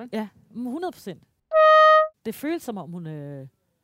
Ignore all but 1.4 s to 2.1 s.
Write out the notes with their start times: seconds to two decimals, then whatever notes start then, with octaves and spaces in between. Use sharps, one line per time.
1.54 D#5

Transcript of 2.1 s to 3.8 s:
Det føles som om hun... Øh,